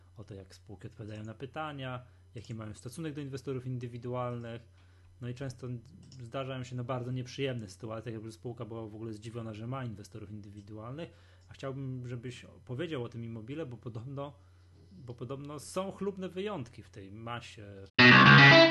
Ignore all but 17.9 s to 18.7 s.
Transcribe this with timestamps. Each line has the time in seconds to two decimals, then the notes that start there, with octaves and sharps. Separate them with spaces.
17.99 B2
18.11 C2
18.26 C#2
18.38 C#3
18.51 E4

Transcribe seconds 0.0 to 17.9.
o to, jak spółki odpowiadają na pytania, jaki mają stosunek do inwestorów indywidualnych. No i często zdarzają się no bardzo nieprzyjemne sytuacje, jakby spółka była w ogóle zdziwiona, że ma inwestorów indywidualnych, a chciałbym, żebyś powiedział o tym immobile, bo podobno, bo podobno są chlubne wyjątki w tej masie